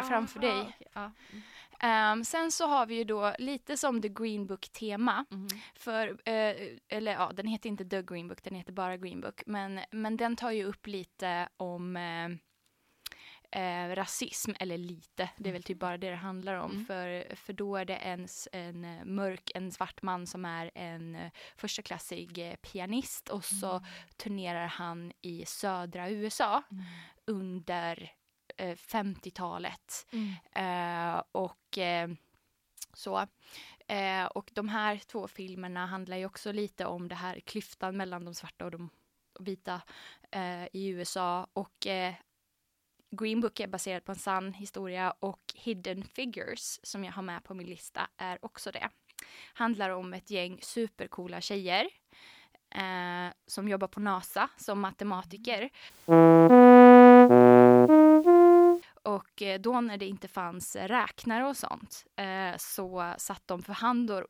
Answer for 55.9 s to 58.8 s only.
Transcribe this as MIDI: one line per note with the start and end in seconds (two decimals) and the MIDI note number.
56.09 56.45 52
56.50 57.23 59
57.30 57.87 47
57.88 58.17 63
58.26 58.72 65